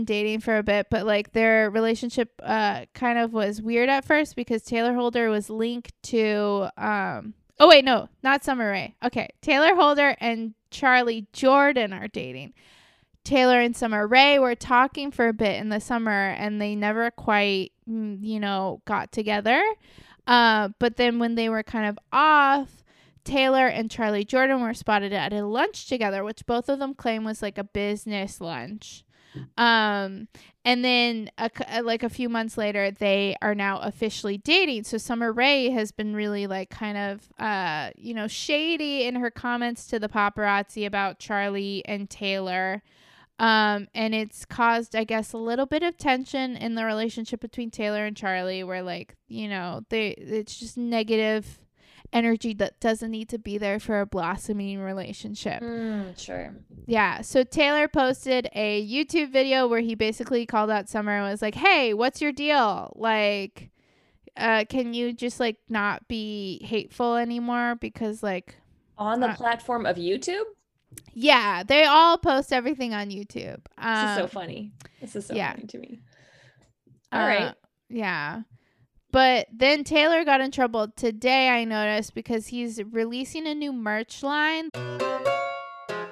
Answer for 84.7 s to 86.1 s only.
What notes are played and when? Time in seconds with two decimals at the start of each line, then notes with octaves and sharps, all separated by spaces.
84.74 B2 D4
85.00 C4 G4 C5 D5
85.25 C#5 F5
85.89 F3 G#3 G#4